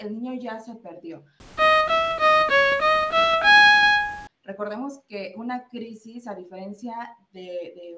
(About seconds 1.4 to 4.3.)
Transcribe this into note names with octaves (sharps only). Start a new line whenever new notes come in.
D#5
E5
D#5
C#5
D#5
E5
G#5